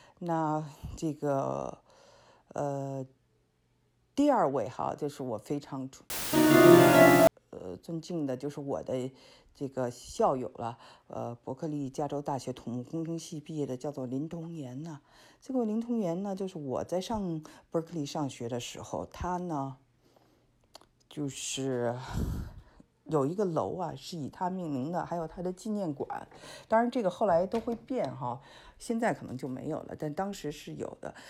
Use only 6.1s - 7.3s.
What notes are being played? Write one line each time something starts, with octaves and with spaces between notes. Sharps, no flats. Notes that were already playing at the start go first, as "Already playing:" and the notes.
D#4 F#4 D5
C3 F4 F5
F3
C#4 D4
E5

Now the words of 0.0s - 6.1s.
那这个，呃，第二位哈，就是我非常